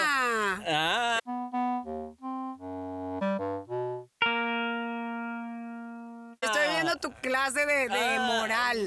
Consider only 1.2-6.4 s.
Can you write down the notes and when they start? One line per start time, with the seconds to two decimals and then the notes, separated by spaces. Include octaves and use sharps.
1.27 B3
1.53 B3
1.85 D#2
2.21 C4
2.57 F#2
3.21 G3
3.39 G2
3.68 B2
4.22 A#3 A#4